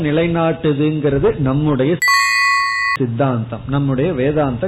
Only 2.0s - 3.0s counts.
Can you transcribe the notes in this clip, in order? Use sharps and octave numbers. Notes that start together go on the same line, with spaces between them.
B6
C#6
A#6
C7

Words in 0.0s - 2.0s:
நிலைநாட்டுதுங்கிறது நம்முடைய